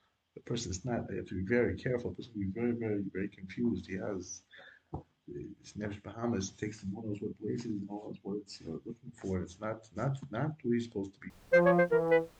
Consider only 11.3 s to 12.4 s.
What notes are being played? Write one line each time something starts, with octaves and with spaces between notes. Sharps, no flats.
F3 C5
C#5
C5
E3 A#4
B4